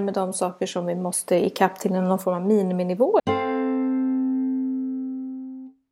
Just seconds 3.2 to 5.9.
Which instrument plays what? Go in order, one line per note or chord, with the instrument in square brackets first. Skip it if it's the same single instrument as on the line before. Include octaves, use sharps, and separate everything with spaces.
[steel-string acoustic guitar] C4 A4 F5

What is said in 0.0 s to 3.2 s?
med de saker som vi måste ikapp till någon form av miniminivå